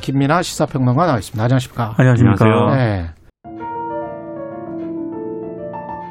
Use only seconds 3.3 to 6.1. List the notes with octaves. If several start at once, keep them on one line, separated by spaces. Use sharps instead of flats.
A2 F5
A2 A#4
E3 A#4
A2 D5
F5
E3 E5
E3 D5
A2 C#5
A2 F4
F3 E4
F3 E4
F3 D4
A#2 A4
F3
F3 E5
A#2 D5
A#2 A5
F3 A5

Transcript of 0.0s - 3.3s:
김민아 시사평론가 나와 있습니다. 안녕하십니까? 안녕하십니까? 네.